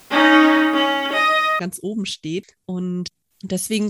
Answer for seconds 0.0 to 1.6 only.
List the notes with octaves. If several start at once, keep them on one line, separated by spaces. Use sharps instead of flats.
C#4 D#4
C#4
D#5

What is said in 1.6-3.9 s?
ganz oben steht. Und Deswegen